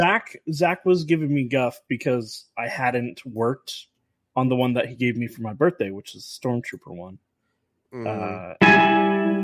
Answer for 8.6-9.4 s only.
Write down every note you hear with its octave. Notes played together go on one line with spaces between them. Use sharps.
G3 E4 G#5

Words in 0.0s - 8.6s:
Zach Zach was giving me guff because I hadn't worked on the one that he gave me for my birthday, which is the Stormtrooper one. Mhm. Uh,